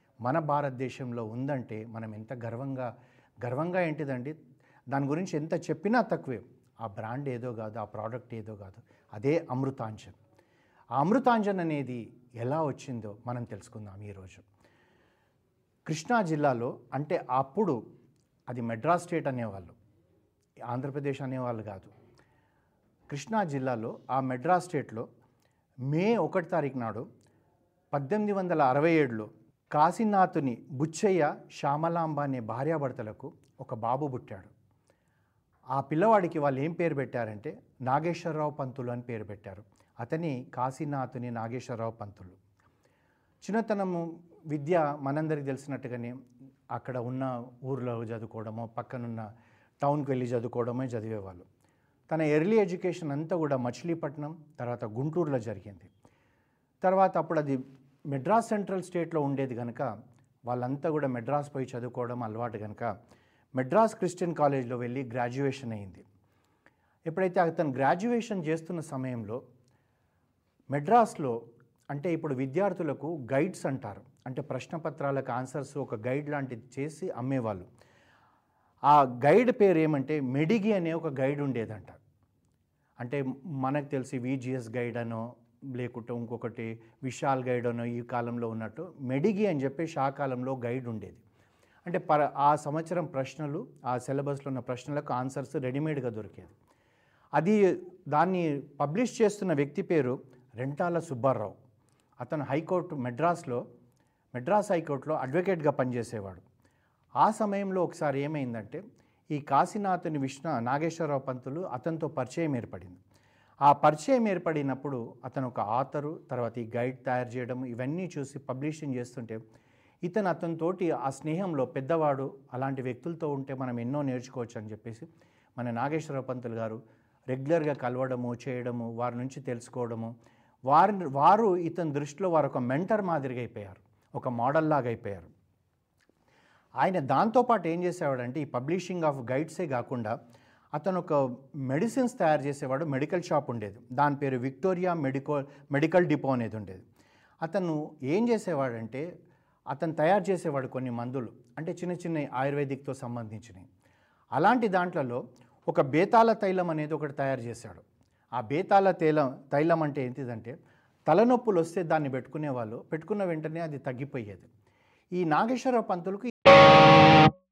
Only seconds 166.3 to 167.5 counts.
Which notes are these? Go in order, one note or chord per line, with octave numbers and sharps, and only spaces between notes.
C#2 D#3 C#5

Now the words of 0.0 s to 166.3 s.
మన భారతదేశంలో ఉందంటే మనం ఎంత గర్వంగా గర్వంగా ఏంటిదండి? దాని గురించి ఎంత చెప్పినా తక్కువే. ఆ బ్రాండ్ ఏదో కాదు ఆ ప్రోడక్ట్ ఏదో కాదు. అదే అమృతాంజన్. ఆ అమృతాంజన్ అనేది ఎలా వచ్చిందో మనం తెలుసుకుందాం ఈరోజు కృష్ణా జిల్లాలో అంటే అప్పుడు అది మెడ్రాస్ స్టేట్ అనేవాళ్ళు ఆంధ్రప్రదేశ్ అనేవాళ్ళు కాదు. కృష్ణా జిల్లాలో ఆ మెడ్రాస్ స్టేట్లో మే ఒకటి తారీఖు నాడు పద్దెనిమిది వందల అరవై ఏడులో కాశీనాథుని బుచ్చయ్య శ్యామలాంబ అనే భార్యాభర్తలకు ఒక బాబు పుట్టాడు. ఆ పిల్లవాడికి వాళ్ళు ఏం పేరు పెట్టారంటే నాగేశ్వరరావు పంతులు అని పేరు పెట్టారు. అతని కాశీనాథుని నాగేశ్వరరావు పంతులు. చిన్నతనము విద్య మనందరికి తెలిసినట్టుగానే అక్కడ ఉన్న ఊర్లో చదువుకోవడమో పక్కనున్న టౌన్కి వెళ్ళి చదువుకోవడమే చదివేవాళ్ళు. తన ఎర్లీ ఎడ్యుకేషన్ అంతా కూడా మచిలీపట్నం తర్వాత గుంటూరులో జరిగింది. తర్వాత అప్పుడు అది మెడ్రాస్ సెంట్రల్ స్టేట్లో ఉండేది కనుక వాళ్ళంతా కూడా మెడ్రాస్ పోయి చదువుకోవడం అలవాటు కనుక మెడ్రాస్ క్రిస్టియన్ కాలేజ్లో వెళ్ళి గ్రాడ్యుయేషన్ అయింది. ఎప్పుడైతే అతను గ్రాడ్యుయేషన్ చేస్తున్న సమయంలో మెడ్రాస్లో అంటే ఇప్పుడు విద్యార్థులకు గైడ్స్ అంటారు. అంటే ప్రశ్నపత్రాలకు ఆన్సర్స్ ఒక గైడ్ లాంటిది చేసి అమ్మేవాళ్ళు. ఆ గైడ్ పేరు ఏమంటే మెడిగి అనే ఒక గైడ్ ఉండేదంట. అంటే మనకు తెలిసి విజిఎస్ గైడ్ అనో లేకుంటే ఇంకొకటి విశాల్ గైడ్ అనో ఈ కాలంలో ఉన్నట్టు మెడిగి అని చెప్పేసి ఆ కాలంలో గైడ్ ఉండేది. అంటే పర ఆ సంవత్సరం ప్రశ్నలు ఆ సిలబస్లో ఉన్న ప్రశ్నలకు ఆన్సర్స్ రెడీమేడ్గా దొరికేది. అది దాన్ని పబ్లిష్ చేస్తున్న వ్యక్తి పేరు రెంటాల సుబ్బారావు. అతను హైకోర్టు మెడ్రాస్లో మెడ్రాస్ హైకోర్టులో అడ్వకేట్గా పనిచేసేవాడు. ఆ సమయంలో ఒకసారి ఏమైందంటే ఈ కాశీనాథుని విష్ణ నాగేశ్వరరావు పంతులు అతనితో పరిచయం ఏర్పడింది. ఆ పరిచయం ఏర్పడినప్పుడు అతను ఒక ఆతరు తర్వాత ఈ గైడ్ తయారు చేయడం ఇవన్నీ చూసి పబ్లిషింగ్ చేస్తుంటే ఇతను అతనితోటి ఆ స్నేహంలో పెద్దవాడు అలాంటి వ్యక్తులతో ఉంటే మనం ఎన్నో నేర్చుకోవచ్చు అని చెప్పేసి మన నాగేశ్వర పంతులు గారు రెగ్యులర్గా కలవడము చేయడము వారి నుంచి తెలుసుకోవడము వారి వారు ఇతని దృష్టిలో వారు ఒక మెంటర్ మాదిరిగా అయిపోయారు ఒక మోడల్ లాగా అయిపోయారు. ఆయన దాంతోపాటు ఏం చేసేవాడంటే ఈ పబ్లిషింగ్ ఆఫ్ గైడ్సే కాకుండా అతను ఒక మెడిసిన్స్ తయారు చేసేవాడు మెడికల్ షాప్ ఉండేది. దాని పేరు విక్టోరియా మెడికో మెడికల్ డిపో అనేది ఉండేది. అతను ఏం చేసేవాడంటే అతను తయారు చేసేవాడు కొన్ని మందులు అంటే చిన్న చిన్న ఆయుర్వేదిక్తో సంబంధించినవి. అలాంటి దాంట్లలో ఒక బేతాల తైలం అనేది ఒకటి తయారు చేశాడు. ఆ బేతాల తైలం తైలం అంటే ఏంటిదంటే తలనొప్పులు వస్తే దాన్ని పెట్టుకునేవాళ్ళు పెట్టుకున్న వెంటనే అది తగ్గిపోయేది. ఈ నాగేశ్వరరావు పంతులకు